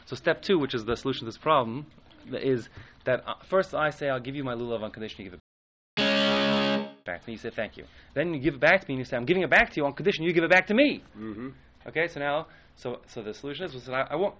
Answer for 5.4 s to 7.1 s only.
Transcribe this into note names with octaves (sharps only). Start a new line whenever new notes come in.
G#3 C#4